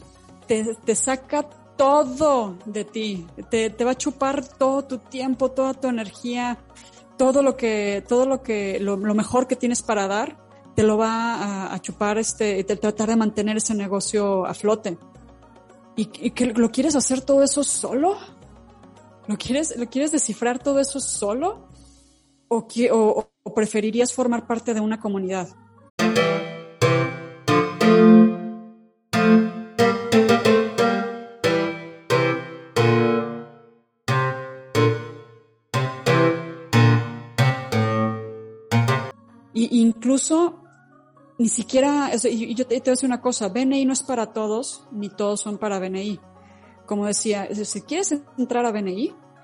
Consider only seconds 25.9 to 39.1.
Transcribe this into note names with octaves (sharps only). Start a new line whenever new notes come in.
F3 A3
E3 G3
C3 E3
D3 F3
F3 A3
F3 A3
G3 A#3
A3 C4
G3 A#3
A3 C4
G3 A#3
E3 G3
C3 E3
A#2 D3
C3
A#2 D3
C3
C3 E3
A#2 D3
C3
A2
A#2
C3